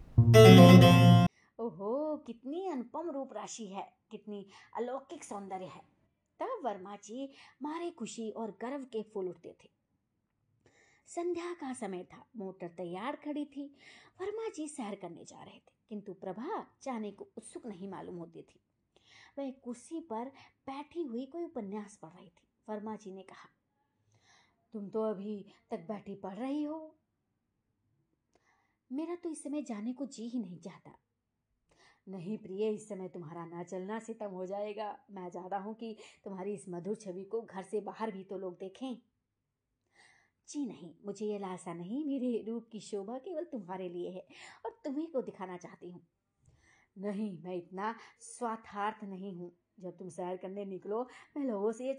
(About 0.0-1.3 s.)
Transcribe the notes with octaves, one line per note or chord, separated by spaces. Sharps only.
A#2
A3
F#3 C4
F3
F#3
A#2 F3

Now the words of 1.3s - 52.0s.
ओहो, कितनी अनुपम रूप राशि है, कितनी अलौकिक सौंदर्य है। तब वर्मा जी मारे खुशी और गर्व के फूल उठते थे। संध्या का समय था, मोटर तैयार खड़ी थी। वर्मा जी सैर करने जा रहे थे, किंतु प्रभा जाने को उत्सुक नहीं मालूम होती थी। वह कुर्सी पर बैठी हुई कोई उपन्यास पढ़ रही थी। वर्मा जी ने कहा, तुम तो अभी तक बैठी पढ़ रही हो। मेरा तो इस समय जाने को जी ही नहीं चाहता। नहीं प्रिय, इस समय तुम्हारा ना चलना सितम हो जाएगा। मैं चाहता हूँ कि तुम्हारी इस मधुर छवि को घर से बाहर भी तो लोग देखें। जी नहीं, मुझे ये लालसा नहीं, मेरे रूप की शोभा केवल तुम्हारे लिए है और तुम्हें को दिखाना चाहती हूँ। नहीं, मैं इतना स्वार्थार्थ नहीं हूँ। जब तुम सैर करने निकलो, मैं लोगों से ये